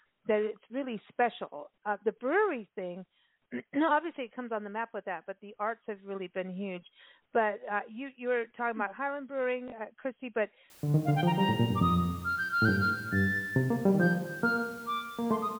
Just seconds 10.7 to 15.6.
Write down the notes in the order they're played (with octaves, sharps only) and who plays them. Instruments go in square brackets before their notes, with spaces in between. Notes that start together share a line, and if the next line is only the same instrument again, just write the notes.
[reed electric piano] D3
D#3
[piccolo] F5
[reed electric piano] D3
[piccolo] G5
[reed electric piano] F3
[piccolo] A#5
[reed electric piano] G3 [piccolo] A#5
[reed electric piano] A2
A#2
G2
[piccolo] D6
[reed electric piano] F2 [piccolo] D#6
[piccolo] F6
G6
F6
[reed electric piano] A2
[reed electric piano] G2 [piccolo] G6
[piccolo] F6
[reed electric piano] G2 [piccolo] A6
[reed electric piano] C3
A#3
G3
D#3
[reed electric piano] F3 [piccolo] G6
[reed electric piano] A#3 [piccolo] F6
[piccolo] D6
[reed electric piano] A#3
[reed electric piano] A3 [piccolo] C6
[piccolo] D#6